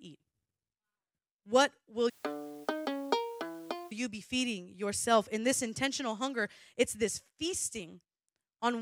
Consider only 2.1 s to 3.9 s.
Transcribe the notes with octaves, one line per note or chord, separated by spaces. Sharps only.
D3
D#4
C#4
A#4
E3
F4